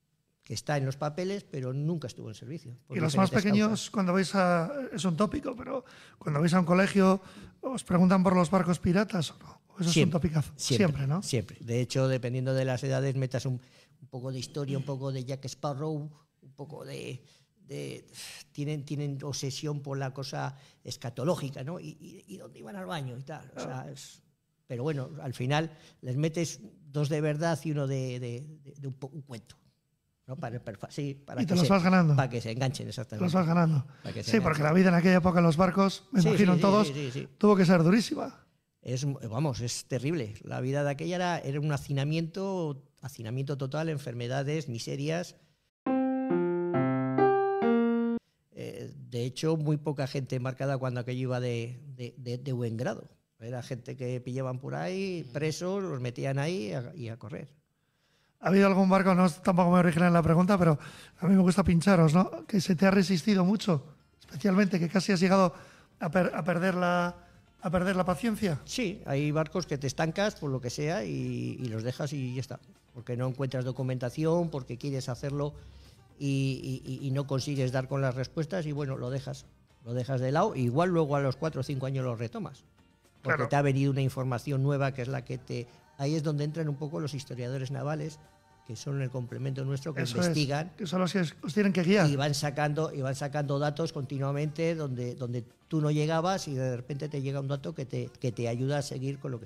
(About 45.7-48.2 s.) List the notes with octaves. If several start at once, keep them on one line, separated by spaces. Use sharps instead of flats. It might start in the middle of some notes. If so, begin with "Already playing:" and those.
C4
F3
C3
G4
A#3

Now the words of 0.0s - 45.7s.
que está en los papeles, pero nunca estuvo en servicio. Y los más pequeños, causas. cuando vais a. Es un tópico, pero cuando vais a un colegio, ¿os preguntan por los barcos piratas o no? ¿O Eso es un Siempre, topicazo. Siempre, ¿no? Siempre. De hecho, dependiendo de las edades, metas un, un poco de historia, un poco de Jack Sparrow, un poco de. de- tienen, tienen obsesión por la cosa escatológica, ¿no? Y, y- y dónde iban al baño y tal. O sea, es- pero bueno, al final les metes dos de verdad y uno de, de- de- un, cuento. ¿no? Para, para- sí, para Y te que los se- vas ganando. Para que se enganchen, exactamente. Los vas ganando. Sí, porque la vida en aquella época en los barcos, me Sí, imagino sí, todos, tuvo que ser durísima. Es, vamos, es terrible. La vida de aquella era, era un hacinamiento, hacinamiento total, enfermedades, miserias.